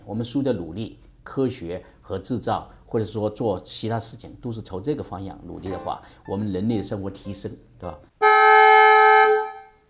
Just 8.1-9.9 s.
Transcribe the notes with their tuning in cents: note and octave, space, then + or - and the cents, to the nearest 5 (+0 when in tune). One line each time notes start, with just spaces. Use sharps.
A4 -40 G5 -10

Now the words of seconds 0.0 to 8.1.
我们输的努力，科学和制造，或者说做其他事情，都是朝这个方向努力的话，我们人类的生活提升，对吧？